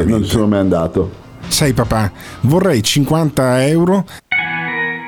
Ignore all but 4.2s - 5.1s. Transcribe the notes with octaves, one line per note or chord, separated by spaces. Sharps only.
F#5
E3 B3 G#5
A#4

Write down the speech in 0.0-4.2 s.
non sono mai andato. Sai papà, vorrei 50 euro